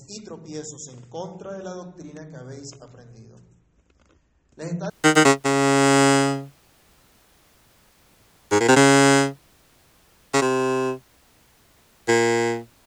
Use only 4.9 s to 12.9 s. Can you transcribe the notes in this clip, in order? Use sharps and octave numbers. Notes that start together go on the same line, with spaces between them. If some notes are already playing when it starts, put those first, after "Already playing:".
D#3
D#3
C#3
C#3
G#2
A#2
C3
C#3
C#3
C3
A#2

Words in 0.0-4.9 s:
y tropiezos en contra de la doctrina que habéis aprendido. Les está